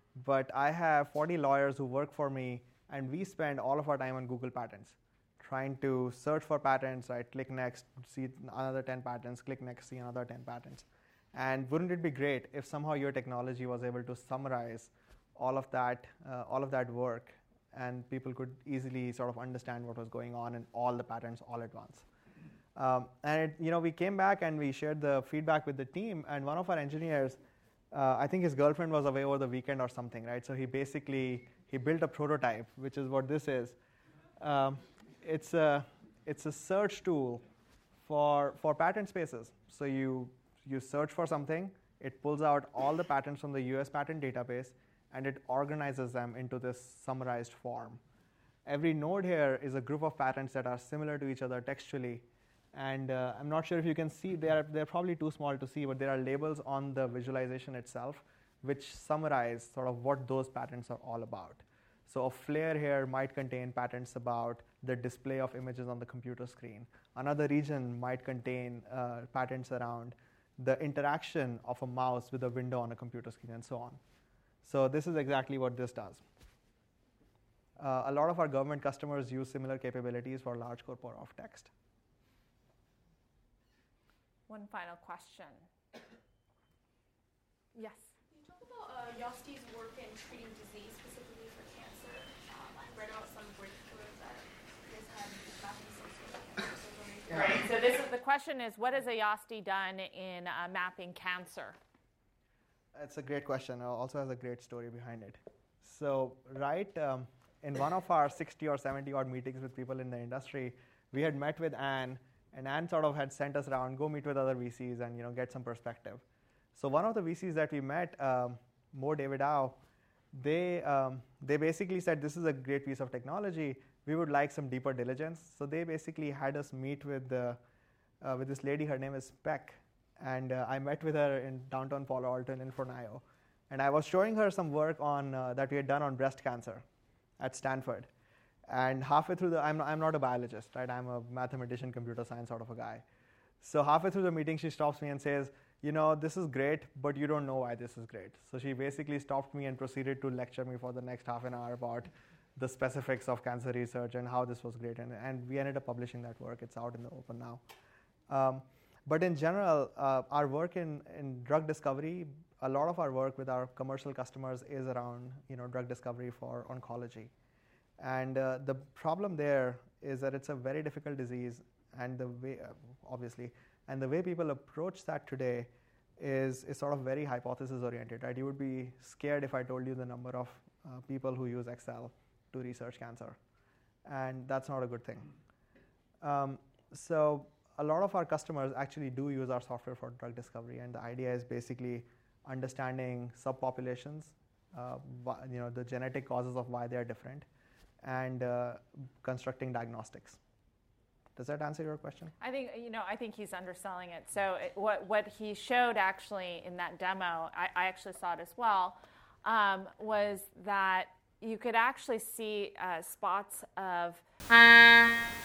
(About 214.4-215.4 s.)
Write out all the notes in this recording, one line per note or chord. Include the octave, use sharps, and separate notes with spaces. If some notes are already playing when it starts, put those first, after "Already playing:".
A#3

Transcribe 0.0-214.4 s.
but I have 40 lawyers who work for me, and we spend all of our time on Google Patents, trying to search for patents. Right? Click next, see another 10 patents. Click next, see another 10 patents." And wouldn't it be great if somehow your technology was able to summarize all of that, uh, all of that work, and people could easily sort of understand what was going on in all the patterns all at once. Um, and it, you know, we came back and we shared the feedback with the team, and one of our engineers, uh, I think his girlfriend was away over the weekend or something, right? So he basically he built a prototype, which is what this is. Um, it's a it's a search tool for for patent spaces. So you you search for something, it pulls out all the patents from the US patent database, and it organizes them into this summarized form. Every node here is a group of patents that are similar to each other textually. And uh, I'm not sure if you can see, they're, they're probably too small to see, but there are labels on the visualization itself which summarize sort of what those patents are all about. So a flare here might contain patents about the display of images on the computer screen. Another region might contain uh, patents around the interaction of a mouse with a window on a computer screen, and so on. So this is exactly what this does. Uh, a lot of our government customers use similar capabilities for large corpora of text. One final question. Yes. Can you talk about uh, Ayasdi's work in treating disease, specifically for cancer? Um, I read about some breakthroughs that you guys had back in Right. So this is the question is what has Ayasdi done in uh, mapping cancer? It's a great question. It also has a great story behind it. So right um, in one of our 60 or 70 odd meetings with people in the industry, we had met with Anne, and Anne sort of had sent us around, go meet with other VCs and you know get some perspective. So one of the VCs that we met, um, Mohr Davidow, they um, they basically said this is a great piece of technology. We would like some deeper diligence. So they basically had us meet with the, uh, with this lady. Her name is Peck, and uh, I met with her in downtown Palo Alto in Inferno, and I was showing her some work on uh, that we had done on breast cancer at Stanford. And halfway through the, I'm, I'm not a biologist, right? I'm a mathematician, computer science sort of a guy. So halfway through the meeting, she stops me and says, you know, this is great, but you don't know why this is great. So she basically stopped me and proceeded to lecture me for the next half an hour about the specifics of cancer research and how this was great. And, and we ended up publishing that work. It's out in the open now. Um, but in general, uh, our work in, in drug discovery, a lot of our work with our commercial customers is around you know, drug discovery for oncology. And uh, the problem there is that it's a very difficult disease, and the way, uh, obviously, and the way people approach that today is, is sort of very hypothesis oriented, right? You would be scared if I told you the number of uh, people who use Excel to research cancer, and that's not a good thing. Um, so a lot of our customers actually do use our software for drug discovery, and the idea is basically understanding subpopulations, uh, you know, the genetic causes of why they are different, and uh, constructing diagnostics. Does that answer your question? I think you know. I think he's underselling it. So it, what what he showed actually in that demo, I, I actually saw it as well, um, was that you could actually see uh, spots of